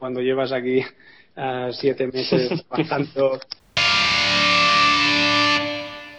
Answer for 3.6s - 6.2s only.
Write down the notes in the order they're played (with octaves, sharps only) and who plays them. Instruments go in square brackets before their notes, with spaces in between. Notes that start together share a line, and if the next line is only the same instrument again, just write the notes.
[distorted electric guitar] D4 F5